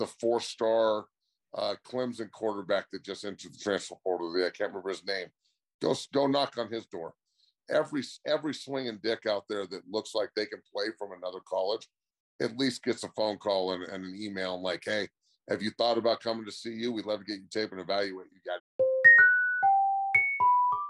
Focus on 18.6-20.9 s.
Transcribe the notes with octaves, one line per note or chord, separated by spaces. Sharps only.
C5
A#6
F#6
G5
C#7
B5
D6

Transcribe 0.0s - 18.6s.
the four star uh, Clemson quarterback that just entered the transfer portal, I can't remember his name. Go, go knock on his door every every swinging dick out there that looks like they can play from another college at least gets a phone call and, and an email and like, hey, have you thought about coming to see you? We'd love to get you tape and evaluate you. Got